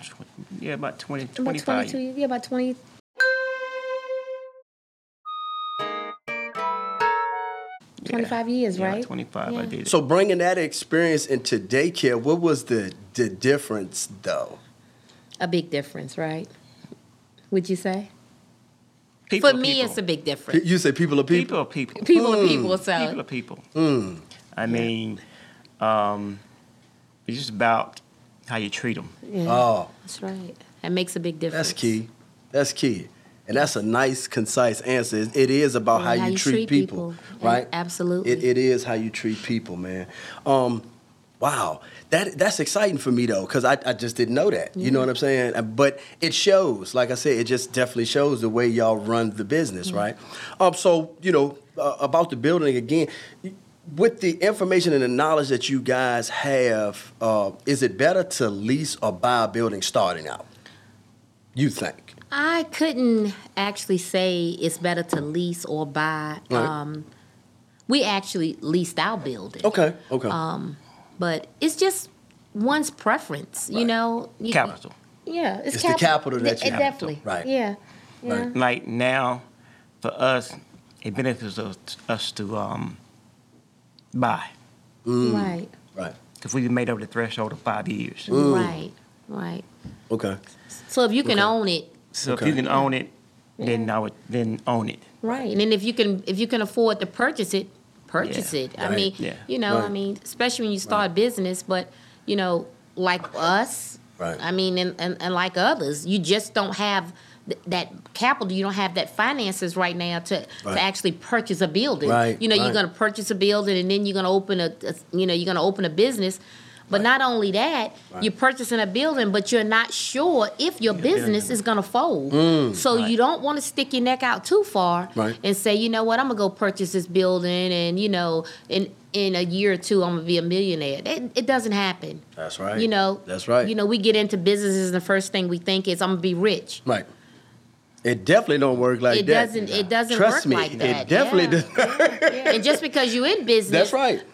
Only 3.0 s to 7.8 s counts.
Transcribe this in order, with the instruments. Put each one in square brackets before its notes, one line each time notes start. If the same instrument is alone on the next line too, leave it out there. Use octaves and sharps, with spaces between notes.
[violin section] C5 [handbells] G6
[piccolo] D#6
[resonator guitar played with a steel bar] G#3 A#3 D#4
[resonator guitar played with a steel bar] A#3 D5 [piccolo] D7
[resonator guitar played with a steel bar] G3 A3 B4 [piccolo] E6
[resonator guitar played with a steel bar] A4 A#4 C#5 [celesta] A#5 F#6 G#6
[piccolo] F#5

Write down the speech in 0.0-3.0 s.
for tw- yeah, about 20, About 22, years. yeah, about 20,